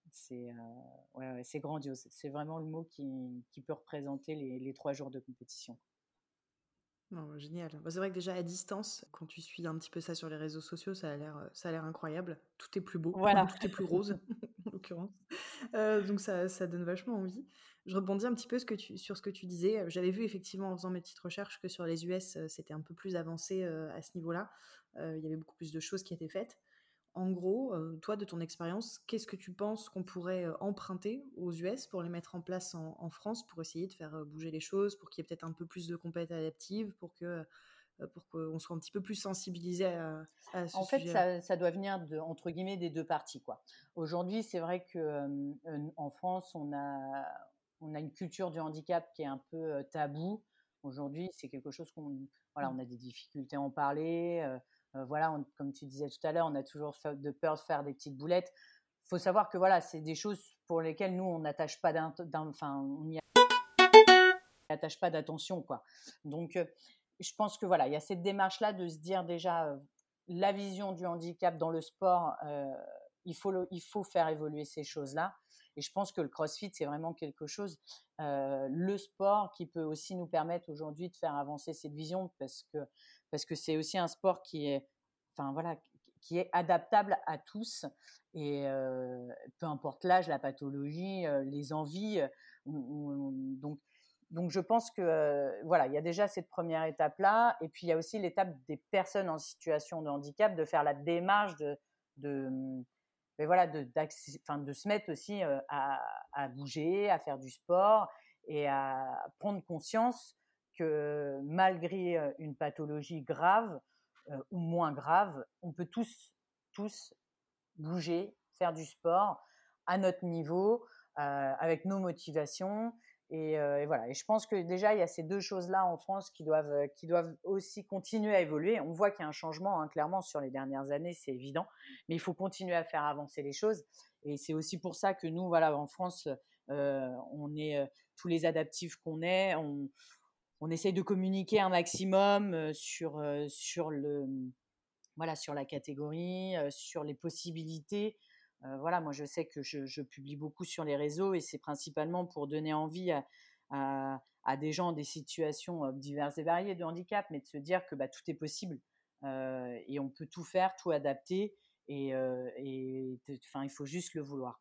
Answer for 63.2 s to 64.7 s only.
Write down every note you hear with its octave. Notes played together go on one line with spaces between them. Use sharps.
B4
B4
F#4 F#5
A4 A5
F#4 F#5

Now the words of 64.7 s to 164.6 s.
attache pas d'attention. Donc, euh, je pense que voilà, il y a cette démarche là de se dire déjà euh, la vision du handicap dans le sport. il faut, il faut faire évoluer ces choses-là. Et je pense que le CrossFit, c'est vraiment quelque chose, le sport qui peut aussi nous permettre aujourd'hui de faire avancer cette vision parce que parce que c'est aussi un sport qui est, enfin voilà, qui est adaptable à tous et peu importe l'âge, la pathologie, les envies. donc, donc je pense que voilà, il y a déjà cette première étape là, et puis il y a aussi l'étape des personnes en situation de handicap de faire la démarche de, de mais voilà, de, enfin, de se mettre aussi à, à, bouger, à faire du sport et à prendre conscience que malgré une pathologie grave, ou moins grave, on peut tous, tous bouger, faire du sport à notre niveau, euh, avec nos motivations. Euh, et, voilà. Et je pense que déjà, il y a ces deux choses-là en France qui doivent, qui doivent aussi continuer à évoluer. On voit qu'il y a un changement, hein, clairement, sur les dernières années, c'est évident. Mais il faut continuer à faire avancer les choses. Et c'est aussi pour ça que nous, voilà, en France, on est tous les adaptifs qu'on est. on essaye de communiquer un maximum sur, sur, le, voilà, sur la catégorie, sur les possibilités. voilà, moi je sais que je, publie beaucoup sur les réseaux et c'est principalement pour donner envie à, à, des gens des situations diverses et variées de handicap, mais de se dire que bah, tout est possible et on peut tout faire, tout adapter et, et il faut juste le vouloir.